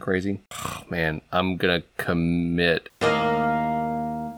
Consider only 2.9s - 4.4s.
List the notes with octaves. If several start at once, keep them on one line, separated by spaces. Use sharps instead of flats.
D#2 A#3 D#5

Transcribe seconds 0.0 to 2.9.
crazy? Oh, man, I'm gonna commit.